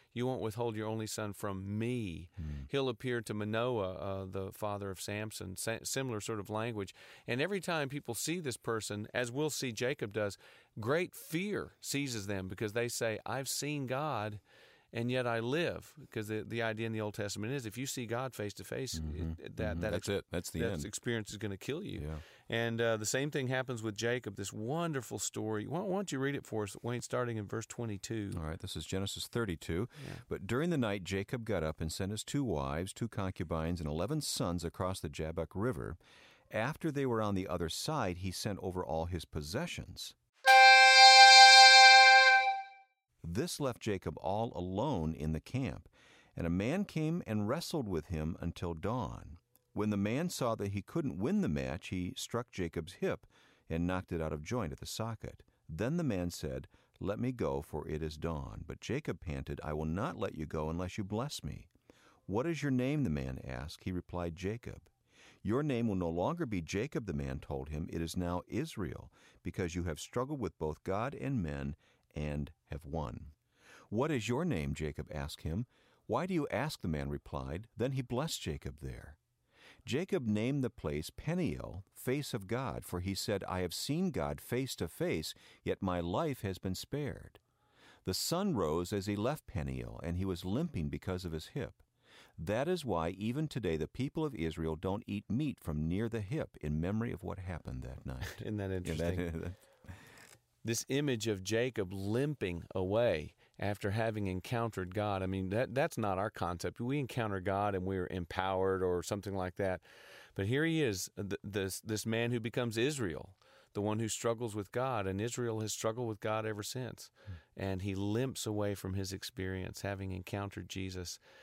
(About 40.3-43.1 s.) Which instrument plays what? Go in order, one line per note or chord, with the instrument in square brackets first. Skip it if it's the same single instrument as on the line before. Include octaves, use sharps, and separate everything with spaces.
[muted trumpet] C5 [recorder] G5